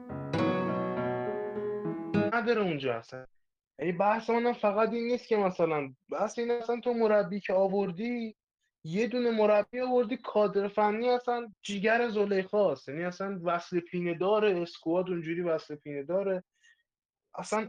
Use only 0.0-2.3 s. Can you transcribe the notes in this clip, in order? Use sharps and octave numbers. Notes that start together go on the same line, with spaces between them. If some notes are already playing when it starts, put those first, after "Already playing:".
Already playing: B3
C#2
E3
F#3 B3
B2
B2
G#3
G#3
E3
E3 G#3